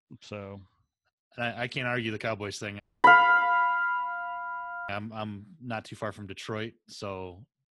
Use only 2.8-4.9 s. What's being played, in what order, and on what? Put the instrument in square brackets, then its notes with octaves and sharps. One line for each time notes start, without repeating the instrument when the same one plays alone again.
[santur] F5 B5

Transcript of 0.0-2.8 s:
So. I, I, can't argue the cowboys thing.